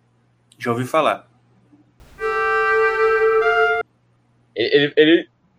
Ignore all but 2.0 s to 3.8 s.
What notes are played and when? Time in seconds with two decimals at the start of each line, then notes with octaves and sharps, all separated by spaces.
2.21 G4 A4
3.42 F5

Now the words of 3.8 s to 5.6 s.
Ele, ele, ele-